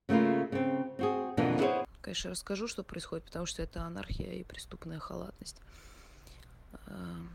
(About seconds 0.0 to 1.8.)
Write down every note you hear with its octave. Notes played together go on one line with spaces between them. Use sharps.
C#3 A3 A#3 E4 F4
C#3 C4
C4 F#4 G#4
F2 B2 D3 E3 A#3 D4
B3 E4 G#4 A4 C5 C#5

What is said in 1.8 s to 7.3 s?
конечно, расскажу, что происходит, потому что это анархия и преступная халатность. А,